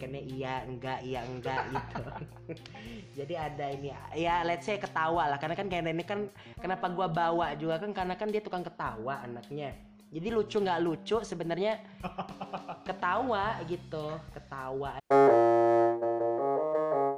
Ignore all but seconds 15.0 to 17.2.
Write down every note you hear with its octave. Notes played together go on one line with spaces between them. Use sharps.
C#3
A#2
A#2
A#2
C#3
D#3
D#3
C#3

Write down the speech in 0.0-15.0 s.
karena iya enggak iya enggak gitu. Jadi ada ini ya let's say ketawa lah karena kan kayak ini kan kenapa gua bawa juga kan karena kan dia tukang ketawa anaknya. Jadi lucu nggak lucu sebenarnya ketawa gitu, ketawa